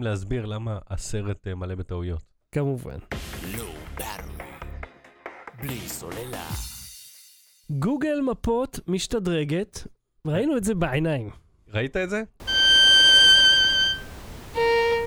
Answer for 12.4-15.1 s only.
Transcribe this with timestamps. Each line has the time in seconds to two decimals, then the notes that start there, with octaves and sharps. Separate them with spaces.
12.53 G6
14.57 A#4